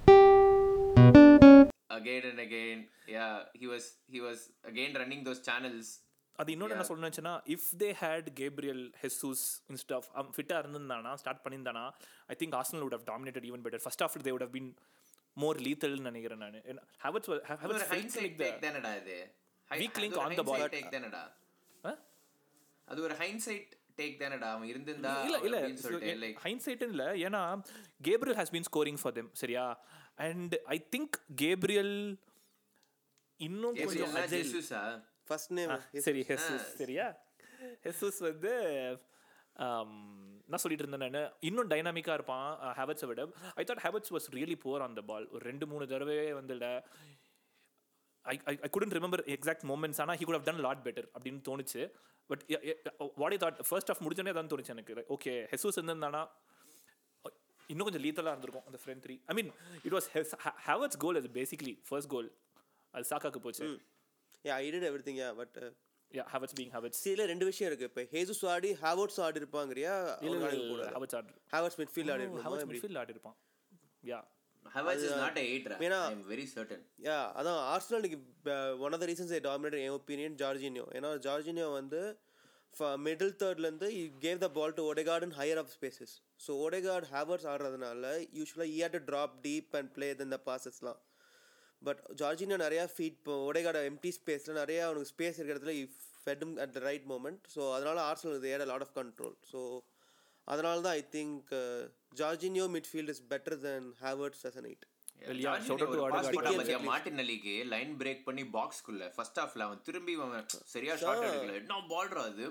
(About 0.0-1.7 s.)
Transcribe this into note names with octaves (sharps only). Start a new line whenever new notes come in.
G4
B2
D4
C#4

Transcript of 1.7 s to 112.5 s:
again and again. Yeah he was he was again running those channels. அது இன்னொன்று என்ன சொல்லணும்னுச்சுன்னா if they had Gabriel Jesus instead of ஃபிட்டாக இருந்திருந்தானா start பண்ணியிருந்தானா I think Arsenal would have dominated even better. First off they would have been more லீத்தல்னு நினைக்கிறேன் நான். Havertz ஹைன்சைட் like the தானடா இது ball. Take தானடா? அது ஒரு ஹைன்சைட் டேக் தானடா? அவன் இருந்திருந்தா இல்ல இல்ல ஹைன்சைட்னு இல்ல. ஏன்னா Gabriel has been scoring for them சரியா? அண்ட் ஐ திங்க் கேப்ரியல் இன்னும் கொஞ்சம் ஃபர்ஸ்ட் நேம் சரி ஹெசூஸ் சரியா? ஹெசூஸ் வந்து ஆம், நான் சொல்லிட்டு இருந்தேன் நான் இன்னும் டைனாமிக்காக இருப்பான் ஹேவட்ஸை விட. I thought Havertz was really poor on the ball ஒரு ரெண்டு மூணு தடவை வந்துட I I couldn't remember exact moments ஆனால் he could have done lot better அப்படின்னு தோணுச்சு. But what I thought first off முடிஞ்சோடனே தான் தோணுச்சு எனக்கு. ஓகே ஹெசூஸ் இருந்திருந்தானா? இன்னும் கொஞ்சம் லீத்தலாக இருந்திருக்கும் அந்த front three I mean it was Havertz goal அது பேசிக்லி ஃபர்ஸ்ட் கோல் அது சாக்காக்கு போச்சு. Yeah I did every thing yeah but being சில ரெண்டு விஷயம் இருக்கு. இப்போ ஹேசஸ் ஆடி ஹாவர்ட்ஸ் ஆடி இருப்பாங்கறியா? ஹாவர்ட்ஸ் மிட்ஃபீல்ட் ஆடி இருப்பாங்க மிட்ஃபீல்ட் ஆடி இருப்பான். Yeah Havertz is not a eight ஏன்னா- I am very certain yeah அதான் ஆர்சனலுக்கு one of the reasons I dominate N opinion Jorginho ஏன்னா ஜார்ஜினியோ வந்து middle தேர்ட்லேருந்து you gave the ball to Odegaard and higher off spaces so Odegaard Havertz ஆடுறதுனால யூஸ்வலாக he to drop deep and play இந்த பாசஸ்லாம் but Jorginho நிறையா feed இப்போ Odegaard empty ஸ்பேஸில் நிறையா அவனுக்கு ஸ்பேஸ் இருக்கிற இடத்துல ஃபெட்டும் at the right moment so அதனால ஆர்சனல் இது had lot of control so அதனால தான் I think Jorginho midfield is better then Havertz as an eight line break பண்ணி பாக்ஸ்க்குள்ள ஃபர்ஸ்ட் ஹாஃப்ல அவன் திரும்பி அவன் சரியா ஷாட் அடிக்கல என்ன பால்ரா அது?